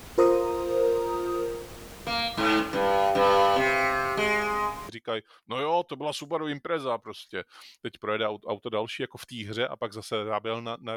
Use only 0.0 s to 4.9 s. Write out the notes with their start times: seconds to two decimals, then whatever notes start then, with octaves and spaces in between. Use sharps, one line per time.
0.18 F4 A#4 C5 A#5 D#6
2.07 A#3
2.37 G#2
2.73 G2
3.15 G2
3.56 C3
4.17 G#3